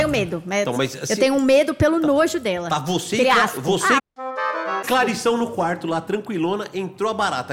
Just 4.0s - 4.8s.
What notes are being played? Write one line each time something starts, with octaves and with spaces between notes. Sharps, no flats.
C4
A4 C5 D5 D#5
E4 B4
G3 C#5 E5